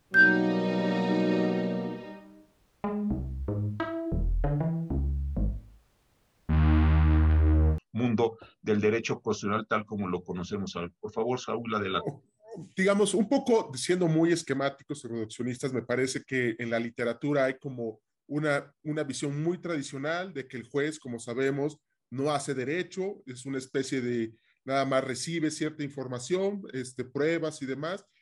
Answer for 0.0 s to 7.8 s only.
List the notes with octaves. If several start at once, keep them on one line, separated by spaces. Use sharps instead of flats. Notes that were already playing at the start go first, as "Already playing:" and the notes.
B2 F#3 G3 A#3 D#4 G6
G#3
C2
G#2
E4
E1
D3
E3
C#2
G#1
D#2